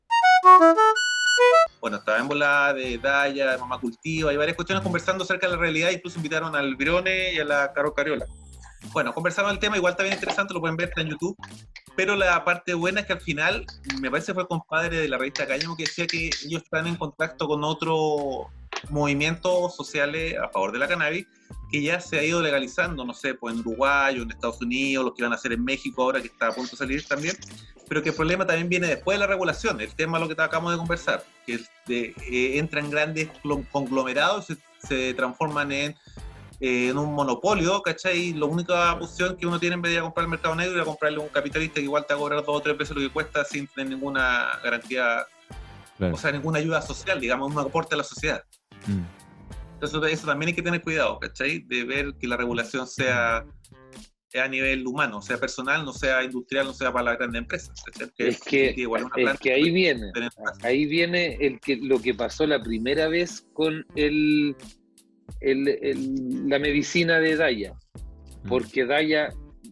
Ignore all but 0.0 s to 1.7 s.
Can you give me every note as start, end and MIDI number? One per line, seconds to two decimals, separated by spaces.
0.11 0.19 82
0.23 0.37 78
0.45 0.56 66
0.60 0.71 64
0.77 0.90 69
0.96 1.25 90
1.26 1.37 90
1.39 1.51 71
1.52 1.62 76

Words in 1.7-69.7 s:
Bueno, estaba en de Daya, de Mamá Cultiva, y varias cuestiones conversando acerca de la realidad. Incluso invitaron al Virone y a la Caro Cariola. Bueno, conversaron el tema, igual está bien interesante, lo pueden ver en YouTube. Pero la parte buena es que al final, me parece fue el compadre de la revista Cáñamo que decía que ellos están en contacto con otros movimientos sociales a favor de la cannabis que ya se ha ido legalizando, no sé, pues en Uruguay o en Estados Unidos, los que van a hacer en México ahora que está a punto de salir también, pero que el problema también viene después de la regulación, el tema lo que acabamos de conversar, que de, eh, entran grandes conglomerados, se, se transforman en eh, en un monopolio, ¿cachai? La única opción que uno tiene en vez de ir a comprar el mercado negro es comprarle a un capitalista que igual te va a cobrar dos o tres veces lo que cuesta sin tener ninguna garantía, Claro. o sea, ninguna ayuda social, digamos, un aporte a la sociedad. Mm. Entonces, eso también hay que tener cuidado, ¿cachai? De ver que la regulación sea a nivel humano, sea personal, no sea industrial, no sea para las grandes empresas. Porque Es que, igual una es que ahí viene, tener- ahí viene el que, lo que pasó la primera vez con el, el- el- la medicina de Daya, Mm. porque Daya